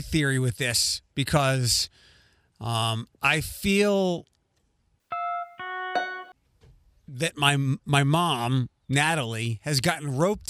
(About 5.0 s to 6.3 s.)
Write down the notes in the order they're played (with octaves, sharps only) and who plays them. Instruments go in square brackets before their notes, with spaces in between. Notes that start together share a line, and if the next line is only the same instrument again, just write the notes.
[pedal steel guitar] F5 E6
F#4
[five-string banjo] F#5